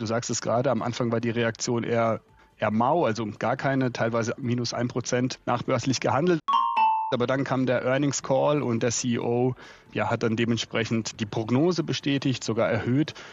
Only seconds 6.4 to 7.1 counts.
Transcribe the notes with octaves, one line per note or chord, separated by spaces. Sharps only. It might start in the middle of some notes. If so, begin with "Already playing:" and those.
C#6
A#5 C6
A5 B5